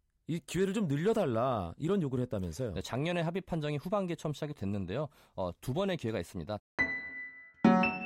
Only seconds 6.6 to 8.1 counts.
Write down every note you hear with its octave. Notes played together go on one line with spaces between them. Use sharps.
B6
F#3
E7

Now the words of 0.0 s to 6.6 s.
이 기회를 좀 늘려달라 이런 요구를 했다면서요. 네, 작년에 합의 판정이 후반기에 처음 시작이 됐는데요. 어, 두 번의 기회가 있습니다.